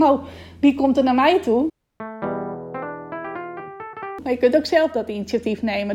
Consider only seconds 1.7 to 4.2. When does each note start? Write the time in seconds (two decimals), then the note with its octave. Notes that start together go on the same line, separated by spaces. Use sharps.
2.00 A3
2.22 E2 B2 G3
2.74 C4
2.82 D4
3.12 E4
3.24 G4
3.36 F4
3.57 G4
3.80 A4
3.97 A4
4.03 G4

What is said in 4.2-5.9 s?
Maar je kunt ook zelf dat initiatief nemen.